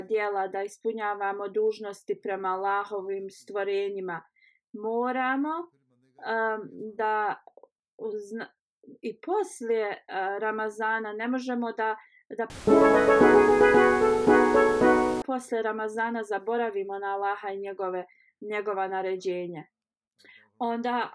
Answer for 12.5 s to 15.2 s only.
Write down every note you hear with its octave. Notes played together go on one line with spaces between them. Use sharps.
G#3 C#4 E4 A4
A4 C#5
B4 D#5
A4 C#5
B3 D#4 F#4 G#4 B4
G#4
G#4
G#4 B4
B3 F#4 G#4 B4
A4
B3 D#4 F#4 G#4 B4
A4 C#5
B3 D#4 F#4 B4 D#5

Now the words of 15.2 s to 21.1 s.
posle Ramazana zaboravimo na Allaha i njegove njegova naređenja. Onda